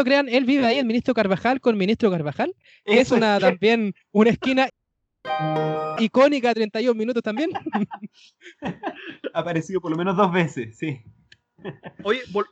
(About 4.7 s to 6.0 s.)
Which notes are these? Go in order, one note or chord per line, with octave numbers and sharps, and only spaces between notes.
C5 D#5 G5
D#3
A#4
D#6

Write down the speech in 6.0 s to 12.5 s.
icónica, 31 minutos también. ha aparecido por lo menos dos veces, sí. Oye, vol-